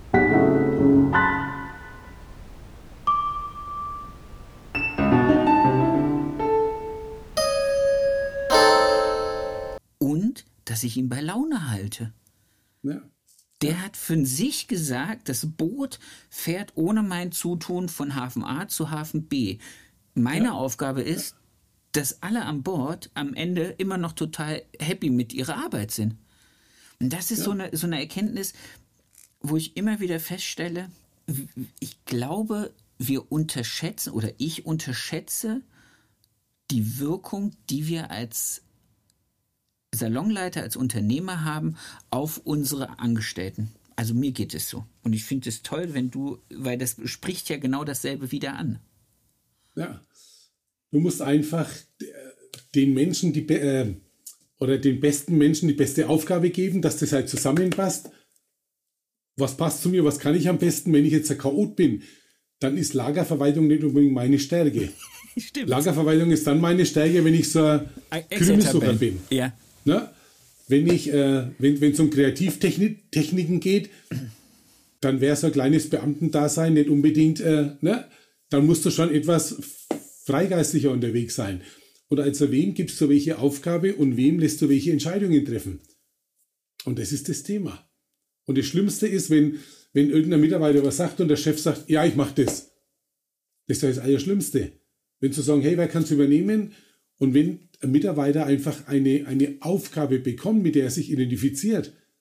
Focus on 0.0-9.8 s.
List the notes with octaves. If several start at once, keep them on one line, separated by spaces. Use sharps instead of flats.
B1 G4 F#5 B6
C#3 A3 C4 D#4 E4 F#4
C#2 F#2
A5 B5 C6 F#6 A6 B6
D6
E7
C#2
B2
D#4
A5
C3
E4
D3
A4
C#5 D#5
C4 D#4 A4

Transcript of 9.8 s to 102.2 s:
und dass ich ihn bei Laune halte. Ja. Der hat für sich gesagt, das Boot fährt ohne mein Zutun von Hafen A zu Hafen B. Meine ja. Aufgabe ist, dass alle an Bord am Ende immer noch total happy mit ihrer Arbeit sind. Und das ist ja. so, eine, so eine Erkenntnis, wo ich immer wieder feststelle, ich glaube, wir unterschätzen oder ich unterschätze die Wirkung, die wir als Salonleiter, als Unternehmer haben auf unsere Angestellten. Also mir geht es so. Und ich finde es toll, wenn du, weil das spricht ja genau dasselbe wieder an. Ja. Du musst einfach den Menschen die äh, oder den besten Menschen die beste Aufgabe geben, dass das halt zusammenpasst. Was passt zu mir? Was kann ich am besten, wenn ich jetzt ein Chaot bin? dann ist Lagerverwaltung nicht unbedingt meine Stärke. Stimmt. Lagerverwaltung ist dann meine Stärke, wenn ich so ein Krümelsucher bin. Ja. Ne? Wenn ich, äh, wenn es um Kreativtechniken geht, dann wäre so ein kleines Beamtendasein nicht unbedingt, äh, ne? dann musst du schon etwas freigeistlicher unterwegs sein. Und also wem gibst du welche Aufgabe und wem lässt du welche Entscheidungen treffen? Und das ist das Thema. Und das Schlimmste ist, wenn, wenn irgendein Mitarbeiter was sagt und der Chef sagt, ja, ich mache das. Das ist das Allerschlimmste. Wenn zu sagen, hey, wer kann es übernehmen? Und wenn ein Mitarbeiter einfach eine, eine Aufgabe bekommt, mit der er sich identifiziert,